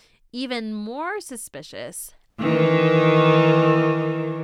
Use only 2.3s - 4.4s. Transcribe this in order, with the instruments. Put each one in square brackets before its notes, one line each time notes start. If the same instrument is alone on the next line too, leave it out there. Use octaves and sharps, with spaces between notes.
[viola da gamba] D#3 E3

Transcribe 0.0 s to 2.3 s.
Even more suspicious,